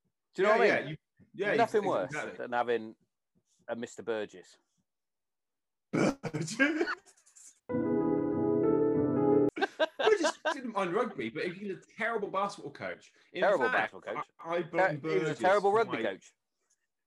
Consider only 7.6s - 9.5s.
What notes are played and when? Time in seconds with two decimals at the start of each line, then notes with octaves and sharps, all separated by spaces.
7.69 C3 E3 B3 D4 B4
7.85 G#4
8.00 G#4
8.17 B4
8.32 C3 E3 B3 D4 G#4
8.63 A4
8.94 C3 E3 B3 D4 B4
9.16 G#4
9.32 A4